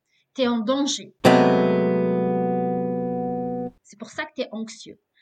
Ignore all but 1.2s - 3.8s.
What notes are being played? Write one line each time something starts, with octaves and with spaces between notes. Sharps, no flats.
C3 F#3 G#3 A3 B3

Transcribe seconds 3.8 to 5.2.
C'est pour ça que tu es anxieux.